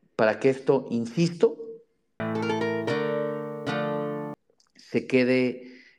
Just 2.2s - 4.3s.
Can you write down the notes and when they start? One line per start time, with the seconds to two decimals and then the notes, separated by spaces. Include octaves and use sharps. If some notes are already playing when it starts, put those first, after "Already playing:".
Already playing: A2 E3 A3
2.35 A4
2.42 A#4
2.49 A4
2.61 A#4
2.87 D3 A3 A#4
3.67 D3 F3 A3